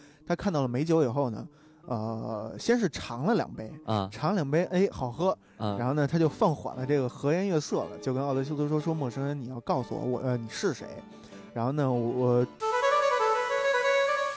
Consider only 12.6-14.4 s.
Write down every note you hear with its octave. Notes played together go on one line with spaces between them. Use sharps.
A4
B4
C#5
D5
C#5
B4
A4
B4
C#5
C#5
B4
C#5
D5
C#5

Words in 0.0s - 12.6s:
他看到了美酒以后呢，呃，先是尝了两杯，啊尝了两杯，哎，好喝，啊，然后呢，他就放缓了这个和颜悦色了，就跟奥德修斯说：“说陌生人，你要告诉我，我呃你是谁？然后呢，我我